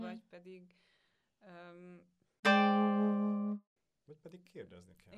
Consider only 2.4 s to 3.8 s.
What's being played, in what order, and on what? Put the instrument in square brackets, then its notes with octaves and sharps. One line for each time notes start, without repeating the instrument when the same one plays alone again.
[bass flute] G#3 [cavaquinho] C5 D5 G5